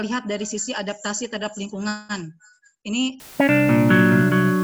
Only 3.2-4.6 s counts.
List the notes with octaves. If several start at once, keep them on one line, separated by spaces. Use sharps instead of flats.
C#4
C2 D4
A#2
F#3
C2
F#3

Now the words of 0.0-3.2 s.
lihat dari sisi adaptasi terhadap lingkungan, ini